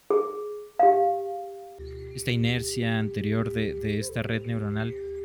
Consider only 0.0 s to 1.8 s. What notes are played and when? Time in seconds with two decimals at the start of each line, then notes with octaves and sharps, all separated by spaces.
0.10 G#4
0.79 G4 F5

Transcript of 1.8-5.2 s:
esta inercia anterior de, esta red neuronal